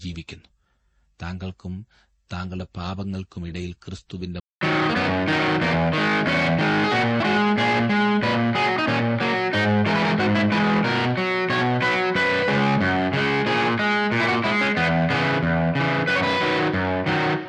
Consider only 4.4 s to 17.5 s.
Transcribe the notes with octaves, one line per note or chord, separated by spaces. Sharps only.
D#3 F#3
A#3
F#2 B3
D#3 F#3 D#4
E2 A#3
D#3 G#3
E2 C#4
D#3 G#3
G#4
A#2 F#4
E4
G#3 F#4
A#2 G#4
G#3
A#2 B4
F#3 G#4
D#4
A#2 C#4
F#3 A#3
G#2 D#4
E3 G#3 A#4
B4
A#4
G#2 F#4
E4
E3 G#3 B4
B2 A#4
F#3
B2 C#5
F#3 B4
F#2 B4
C#3 G#3
F#2
C#3 G#3
A#2 G#4
G#3
A#2
E4
F#4
G#3 E4
C#4
E2 B3
C#3 E3 B3
E2
C#3 E3
F#2 B4
C#5
B4
D#3 F#3
F#2
D#3 F#3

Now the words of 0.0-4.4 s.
ജീവിക്കുന്നു. താങ്കൾക്കും താങ്കളുടെ പാപങ്ങൾക്കുമിടയിൽ ക്രിസ്തുവിന്റെ